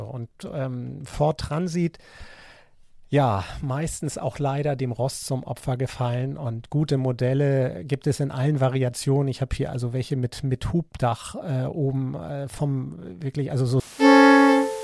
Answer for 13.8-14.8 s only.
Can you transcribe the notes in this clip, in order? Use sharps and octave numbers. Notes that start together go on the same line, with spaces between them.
C#4 A4 C5